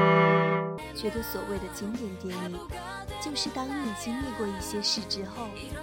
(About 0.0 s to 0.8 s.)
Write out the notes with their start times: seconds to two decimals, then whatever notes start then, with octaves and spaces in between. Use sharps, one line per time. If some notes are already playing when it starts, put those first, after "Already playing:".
Already playing: E3 G3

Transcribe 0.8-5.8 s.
觉得所谓的经典电影。就是当你经历过一些事之后，